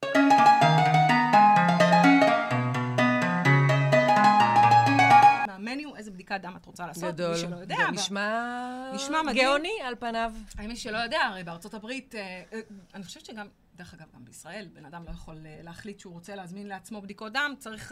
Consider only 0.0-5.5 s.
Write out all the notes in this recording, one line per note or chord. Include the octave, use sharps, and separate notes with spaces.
C#5
C#4 D#5
G#5
A#3
G#5
D#3 F5
F#5
D#3
F#5
B3 A#5
G#3 G#5
F3
F5
F3 D#5
G#5
C#4 F#5
D#5
A#3 F5
B2
B2
B3 D#5
F3
C#3 F#4
C#3 D#5
B3 D#5
G#5
G#3
G#5
A#2 A#5
G#5
A#2
G#5
C#4 G#5
F#5
A#3 G#5
G#5